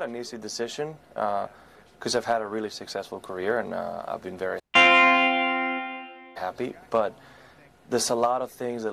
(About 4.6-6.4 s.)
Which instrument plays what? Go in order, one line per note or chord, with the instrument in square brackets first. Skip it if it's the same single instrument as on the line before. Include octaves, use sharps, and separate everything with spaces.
[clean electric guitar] C4 F4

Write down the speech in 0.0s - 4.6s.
an easy decision because I've had a really successful career and I've been very